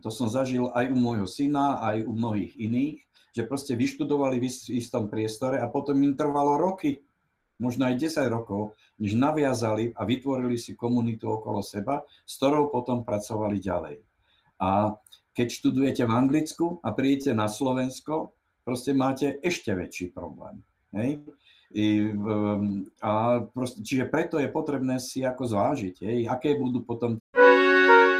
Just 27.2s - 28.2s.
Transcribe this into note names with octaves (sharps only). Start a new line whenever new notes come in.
C#4 F#4 B4 C#5
A#4